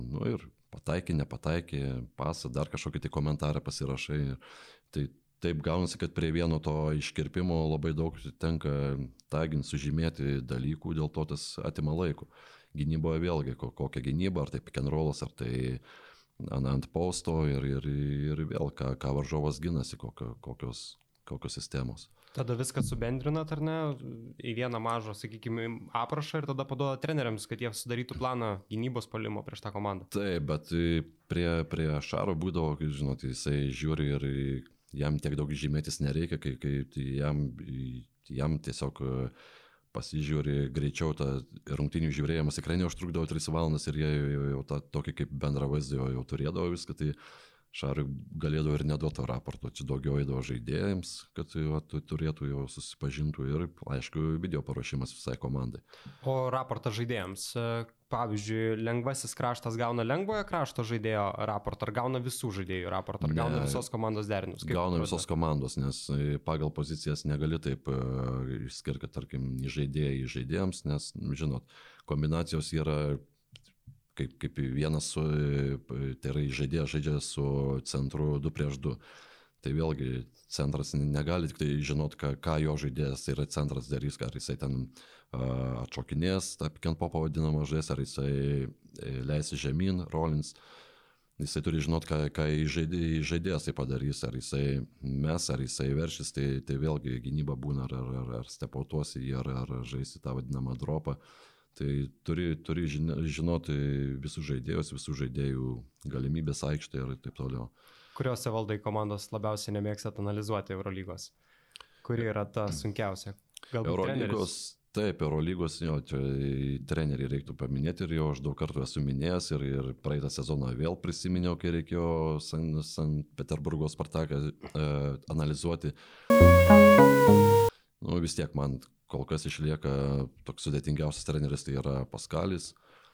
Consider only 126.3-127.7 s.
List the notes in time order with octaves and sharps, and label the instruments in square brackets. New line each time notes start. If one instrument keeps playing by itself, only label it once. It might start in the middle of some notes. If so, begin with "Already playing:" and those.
Already playing: [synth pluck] A#3 [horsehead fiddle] C#5
[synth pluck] F2
[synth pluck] G#3 [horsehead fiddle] C#5
[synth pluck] C#3 [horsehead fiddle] B4
[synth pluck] G#2 [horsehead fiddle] A#4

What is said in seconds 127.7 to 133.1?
Nu, vis tiek man kol kas išlieka toks sudėtingiausias treneris, tai yra Paskalis.